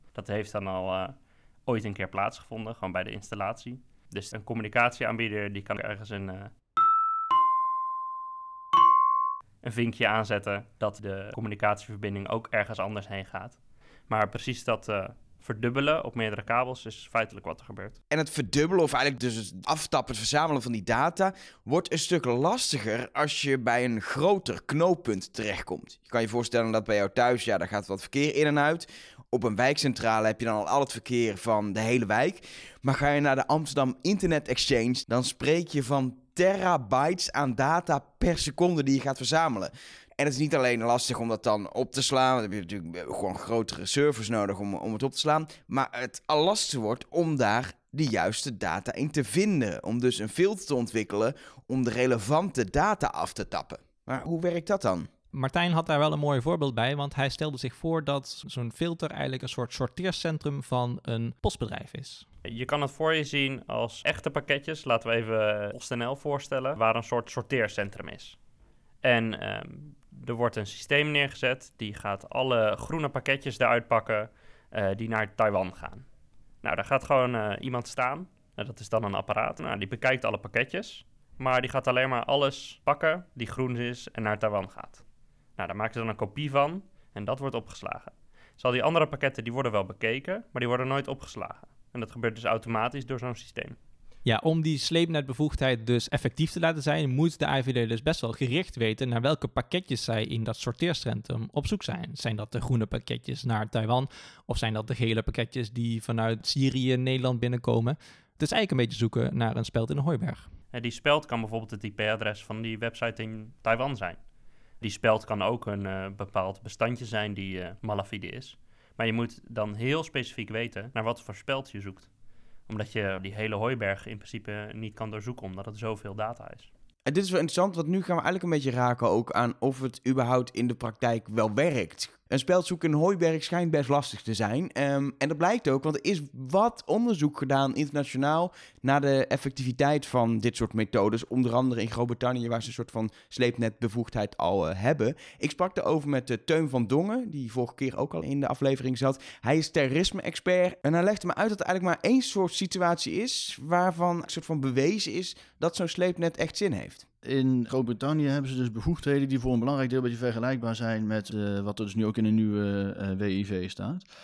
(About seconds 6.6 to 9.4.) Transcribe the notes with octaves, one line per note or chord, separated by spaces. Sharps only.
E6
C6
C6 C#6